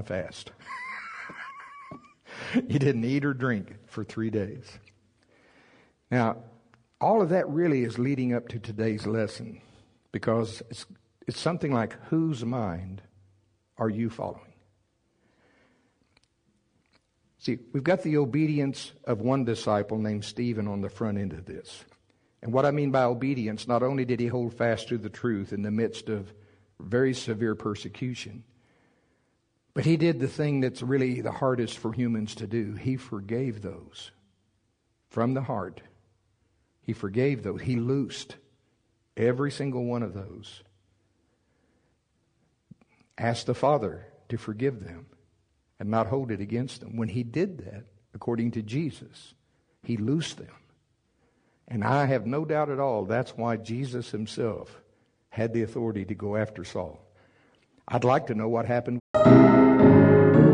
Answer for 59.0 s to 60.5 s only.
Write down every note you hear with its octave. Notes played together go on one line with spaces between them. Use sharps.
D#5
C2 C3 E3 G#3 E5
G#1 F#2 C#3 G#3
D#3 F#3 A3 C#5